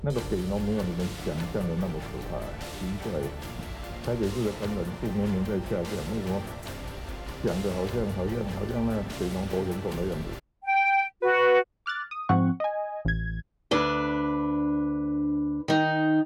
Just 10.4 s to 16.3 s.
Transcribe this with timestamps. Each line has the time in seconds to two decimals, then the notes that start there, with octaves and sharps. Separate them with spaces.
10.65 G5
11.22 F#4 B4
11.39 B4
11.86 D6 F6 F#6 A6
12.11 D#6
12.29 G#2 F3 C4 F#5 C#6
12.60 D#5 G#5
13.05 A1 G#6
13.71 D2 D4 B4
15.68 D#3 D#4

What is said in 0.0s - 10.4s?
那个北农没有你们想象的那么可怕，奇怪，台北市的感染数年年在下降，为什么？讲的好像好像好像那北农头人种的样子。